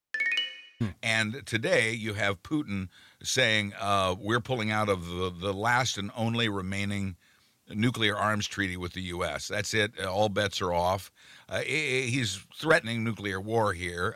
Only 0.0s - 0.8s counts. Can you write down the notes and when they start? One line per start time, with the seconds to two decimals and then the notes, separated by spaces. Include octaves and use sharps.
0.14 A6
0.20 C#7
0.26 A#6
0.32 D#7
0.37 F#7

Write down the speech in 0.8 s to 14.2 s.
And today you have Putin saying uh, we're pulling out of the, the last and only remaining nuclear arms treaty with the U.S. That's it. All bets are off. Uh, he's threatening nuclear war here.